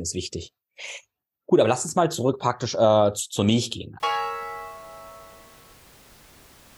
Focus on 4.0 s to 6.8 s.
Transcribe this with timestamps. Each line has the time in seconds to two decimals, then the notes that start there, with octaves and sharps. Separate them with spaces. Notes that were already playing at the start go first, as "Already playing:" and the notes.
4.03 A#4 C#5 E5 G#5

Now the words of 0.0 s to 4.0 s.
ist wichtig. Gut, aber lass uns mal zurück praktisch äh, zur Milch gehen.